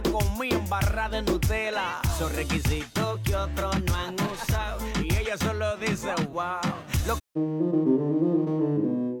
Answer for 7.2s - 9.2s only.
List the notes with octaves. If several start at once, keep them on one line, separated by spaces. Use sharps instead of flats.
D#3
F3
D#3
C3
D3
D#3
F3
D#3
D#3
D3
G#2
B2